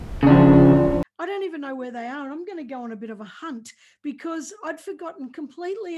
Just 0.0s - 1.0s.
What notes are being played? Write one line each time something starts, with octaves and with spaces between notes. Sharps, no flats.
C#3 F3 D4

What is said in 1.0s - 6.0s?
I don't even know where they are. And I'm going to go on a bit of a hunt because I'd forgotten completely